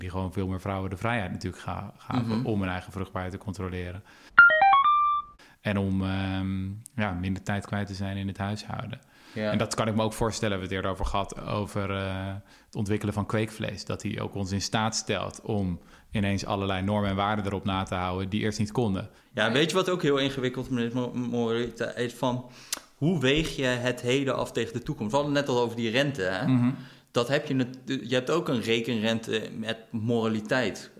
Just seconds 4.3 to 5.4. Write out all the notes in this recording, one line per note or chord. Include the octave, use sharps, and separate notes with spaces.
F6
D#5
G5
C#6
D6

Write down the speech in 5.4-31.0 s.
En om ehm, ja, minder tijd kwijt te zijn in het huishouden. Ja. En dat kan ik me ook voorstellen. We hebben het eerder over gehad over eh, het ontwikkelen van kweekvlees. Dat die ook ons in staat stelt om ineens allerlei normen en waarden erop na te houden die eerst niet konden. Ja, weet je wat ook heel ingewikkeld is? Van hoe weeg je het heden af tegen de toekomst? We hadden het net al over die rente. Hè? Dat heb je, je hebt ook een rekenrente met moraliteit.